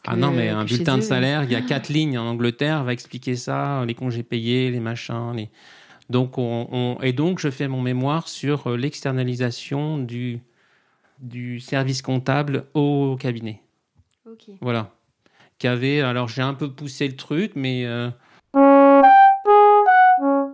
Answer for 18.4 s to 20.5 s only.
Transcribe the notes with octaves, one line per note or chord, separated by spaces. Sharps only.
C#4
G5
G#4
F#5
C#4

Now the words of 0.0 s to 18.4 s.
Que, Ah non, mais un bulletin de salaire, il y a quatre lignes en Angleterre, va expliquer ça, les congés payés, les machins. Les... Donc, on, on- Et donc, je fais mon mémoire sur euh, l'externalisation du, du service comptable au cabinet. Voilà. Alors j'ai un peu poussé le truc, mais, euh,